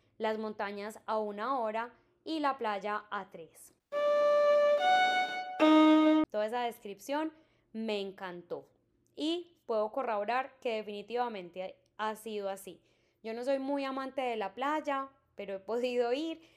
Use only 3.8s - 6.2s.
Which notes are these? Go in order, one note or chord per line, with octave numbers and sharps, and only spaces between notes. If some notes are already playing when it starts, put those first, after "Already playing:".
D5
F#5
D#4